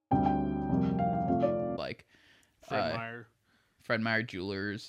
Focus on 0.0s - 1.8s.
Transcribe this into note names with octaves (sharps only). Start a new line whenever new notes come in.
D2 D3 G3 C4 G5
G5
F2 C3 G3 A#3
F5
F5
F2 C3 F3 A3 F5
D5